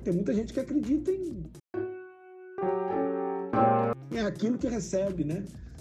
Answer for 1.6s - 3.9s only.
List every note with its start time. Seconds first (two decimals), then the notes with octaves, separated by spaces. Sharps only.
1.74 F#4
2.58 F#3 G4
2.88 C#4 A4 G#5
3.53 A#2 G#3 A#3 C4 G4 C#5